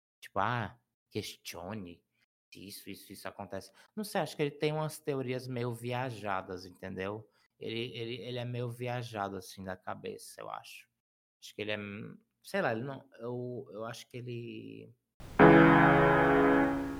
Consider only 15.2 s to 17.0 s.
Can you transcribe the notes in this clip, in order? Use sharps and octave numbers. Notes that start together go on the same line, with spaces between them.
C#2 C#3 E3